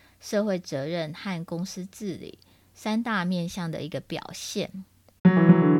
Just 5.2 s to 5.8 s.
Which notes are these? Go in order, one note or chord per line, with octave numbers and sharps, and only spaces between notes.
F#3
E3
F#3
D3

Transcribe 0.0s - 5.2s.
社会责任和公司治理三大面向的一个表现，